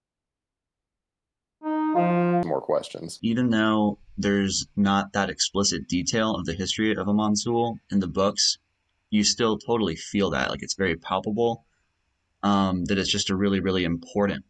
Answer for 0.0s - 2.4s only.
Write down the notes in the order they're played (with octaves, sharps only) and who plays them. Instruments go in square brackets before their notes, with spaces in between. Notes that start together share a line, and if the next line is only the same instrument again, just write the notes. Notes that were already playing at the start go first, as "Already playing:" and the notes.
[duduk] D#4
[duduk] F3 [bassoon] F4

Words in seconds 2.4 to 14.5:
more questions. Even though there's not that explicit detail of the history of Amon Sul in the books, you still totally feel that. Like it's very palpable. Um, that it's just a really, really important